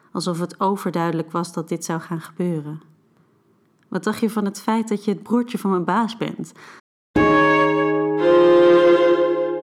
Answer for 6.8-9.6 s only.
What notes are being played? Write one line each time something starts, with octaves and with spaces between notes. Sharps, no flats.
D#4 G#4 C#5
F4 C5